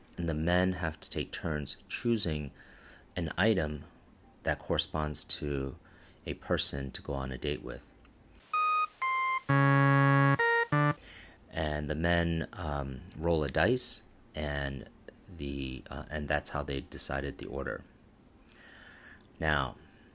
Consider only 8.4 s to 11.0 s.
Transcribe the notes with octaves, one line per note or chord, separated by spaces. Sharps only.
D#6
C6
C#3
A#4
D3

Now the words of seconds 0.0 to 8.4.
And the men have to take turns choosing an item that corresponds to a person to go on a date with.